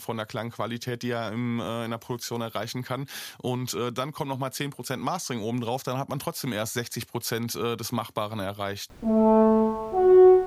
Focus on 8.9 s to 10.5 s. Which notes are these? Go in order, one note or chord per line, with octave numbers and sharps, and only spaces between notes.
A3
F#4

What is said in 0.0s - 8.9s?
von der Klangqualität, die er im, äh, in der Produktion erreichen kann und äh, dann kommt noch mal 10 Prozent Mastering obendrauf, dann hat man trotzdem erst 60 Prozent äh, des Machbaren erreicht.